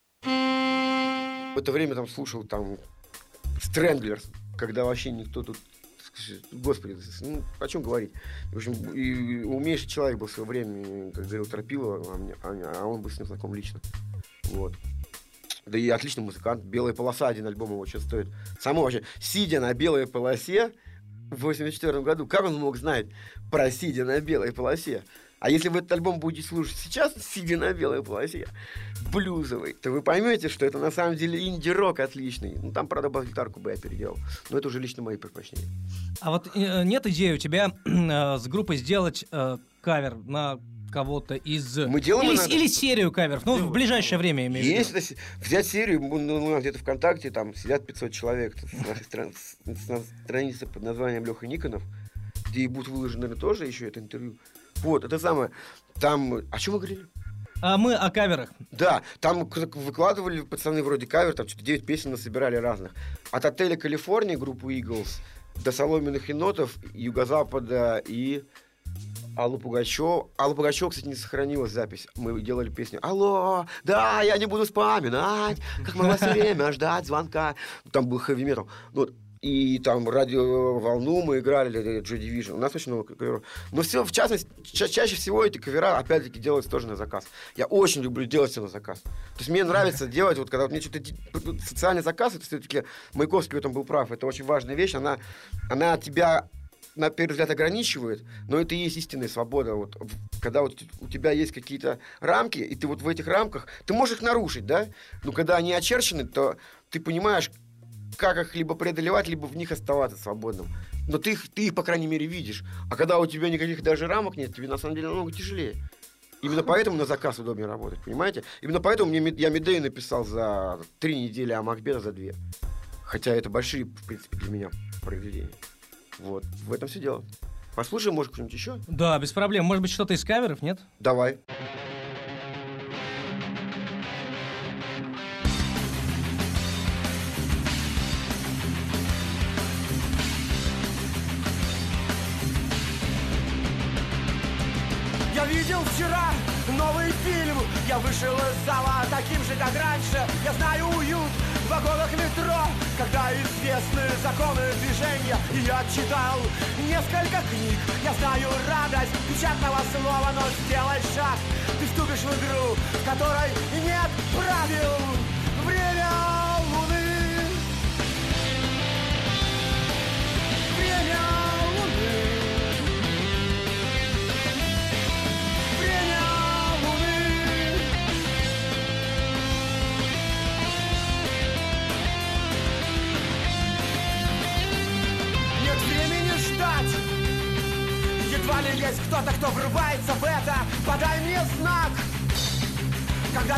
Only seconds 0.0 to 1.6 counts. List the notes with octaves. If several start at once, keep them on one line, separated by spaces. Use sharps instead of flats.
C4